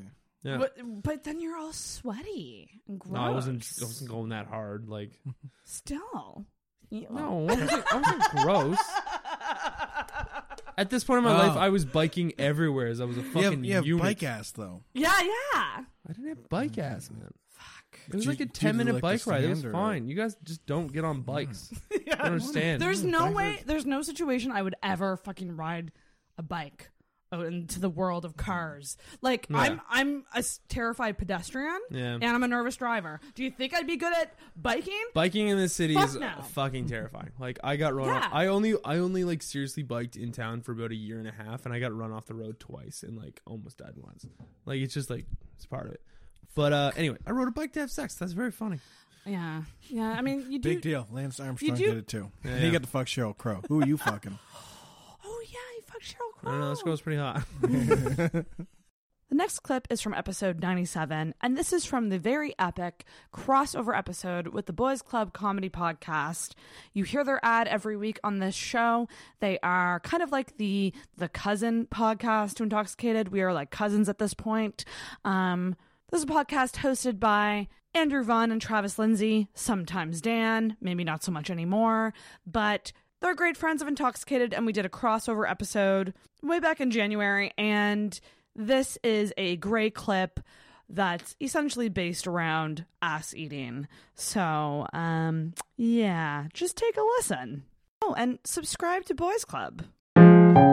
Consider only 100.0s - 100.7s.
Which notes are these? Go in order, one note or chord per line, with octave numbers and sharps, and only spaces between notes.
F3 G#3
C#3 G5